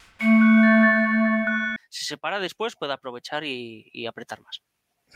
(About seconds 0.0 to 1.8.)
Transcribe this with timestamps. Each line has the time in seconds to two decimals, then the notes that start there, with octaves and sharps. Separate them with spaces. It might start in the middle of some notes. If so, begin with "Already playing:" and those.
0.21 A3 C#7
0.41 F#6
0.63 A6
0.83 A6
1.05 A6
1.25 A6
1.47 F#6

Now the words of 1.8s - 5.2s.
Si se para después, puede aprovechar y, y apretar más.